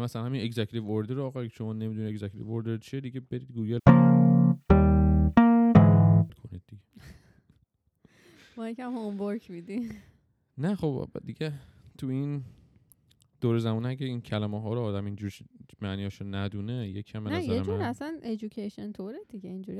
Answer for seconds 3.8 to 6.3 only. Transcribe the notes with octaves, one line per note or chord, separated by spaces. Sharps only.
C#3 F3 A#3
D#2 G3
A#3
G#2 D3 E3 G#3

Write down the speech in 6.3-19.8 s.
کنید دیگه. ما یکم homework میدیم. نه خب دیگه تو این دور زمان اگه این کلمه ها رو آدم اینجور معنیاشو ندونه یکم نه یه جور من اصلا ایژوکیشن طوره دیگه اینجوری